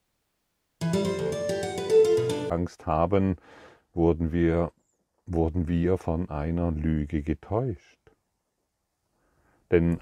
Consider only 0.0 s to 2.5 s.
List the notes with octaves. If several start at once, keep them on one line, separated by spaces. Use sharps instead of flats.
E3
G3
C5
D2
D5
G4
F#5
B4
A4
F4
B2
D4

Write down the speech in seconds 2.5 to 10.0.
Angst haben, wurden wir, wurden wir von einer Lüge getäuscht. Denn